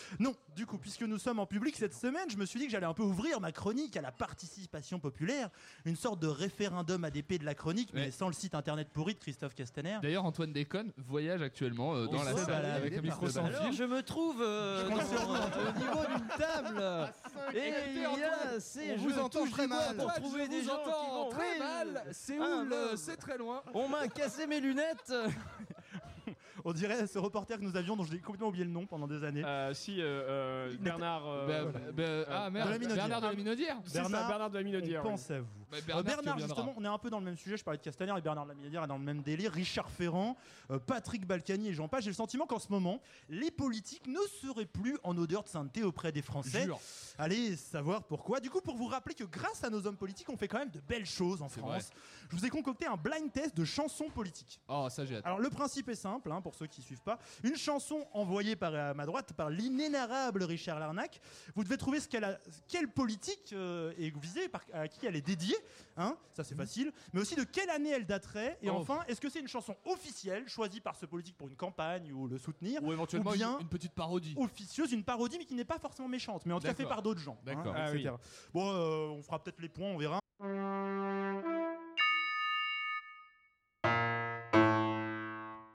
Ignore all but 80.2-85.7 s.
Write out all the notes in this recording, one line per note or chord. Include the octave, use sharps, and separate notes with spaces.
G3
E4
D#6 A6 C#7 F7
A#2
A2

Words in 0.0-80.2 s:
Non, du coup, puisque nous sommes en public cette semaine, je me suis dit que j'allais un peu ouvrir ma chronique à la participation populaire, une sorte de référendum ADP de la chronique, mais sans le site internet pourri de Christophe Castaner. D'ailleurs, Antoine Déconne voyage actuellement euh, dans la salle balade, avec un micro sans Alors, fil. je me trouve euh, Je au niveau d'une table. Et il y a ces vous entend très mal. pour Antoine, trouver je des gens qui vont très mal. C'est où, Ah, le- mince. C'est très loin. On m'a cassé mes lunettes. On dirait ce reporter que nous avions, dont j'ai complètement oublié le nom pendant des années. Euh, si, euh, euh, Bernard. euh, Bah, voilà. bah, ah merde, de la. Bernard de la Minaudière. Bernard de la Minaudière, On oui. pense à vous. Bah, Euh, Bernard, reviendra. justement, on est un peu dans le même sujet. Je parlais de Castaner et Bernard de la Minaudière est dans le même délire. Richard Ferrand, euh, Patrick Balkany et j'en passe. J'ai le sentiment qu'en ce moment, les politiques ne seraient plus en odeur de sainteté auprès des Français. Jure. Allez savoir pourquoi. Du coup, pour vous rappeler que grâce à nos hommes politiques, on fait quand même de belles choses en France. Je vous ai concocté un blind test de chansons politiques. Oh, ça j'ai hâte. Alors le principe est simple, hein, pour ceux qui suivent pas. Une chanson envoyée par à ma droite par l'inénarrable Richard Larnac. Vous devez trouver ce qu'elle a, quelle politique euh, est visée, par, à qui elle est dédiée. Hein, ça c'est facile. Mais aussi de quelle année elle daterait. Et Oh. enfin, est-ce que c'est une chanson officielle choisie par ce politique pour une campagne ou le soutenir, Ou éventuellement ou bien une, une petite parodie. officieuse, une parodie, mais qui n'est pas forcément méchante, mais en tout cas fait D'accord. par d'autres gens. D'accord. hein, Ah etc. Bon, euh, on fera peut-être les points, on verra.